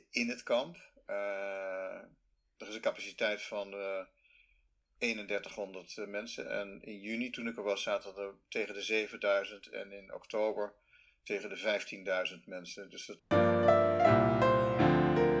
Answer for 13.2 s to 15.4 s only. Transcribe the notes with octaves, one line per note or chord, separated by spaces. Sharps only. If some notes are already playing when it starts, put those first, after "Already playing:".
G2 F3 A#3 D4 D5
D5
E5
F5
C2 A#2 G3 E5
C5
D2 D3 F3 C4
A#4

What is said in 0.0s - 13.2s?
in het kamp. er is een capaciteit van 3100 mensen. En in juni, toen ik er was, zaten er tegen de 7000. En in oktober tegen de 15.000 mensen. Dus dat